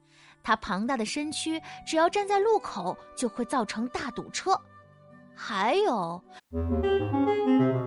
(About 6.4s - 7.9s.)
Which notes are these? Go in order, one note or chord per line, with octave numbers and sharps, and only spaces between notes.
E2
D#2
G4
G#2
C#4
G#4
C4
C3
B2